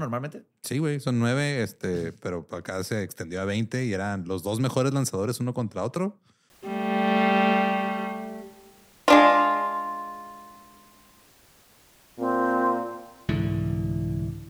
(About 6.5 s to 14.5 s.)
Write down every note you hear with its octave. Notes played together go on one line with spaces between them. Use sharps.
G3 A3
G#3 D4 F4
A#2 C4
C2 G#2 D3 E3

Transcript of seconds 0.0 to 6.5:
Normalmente. Sí, güey, son nueve, este, pero acá se extendió a 20 y eran los dos mejores lanzadores uno contra otro.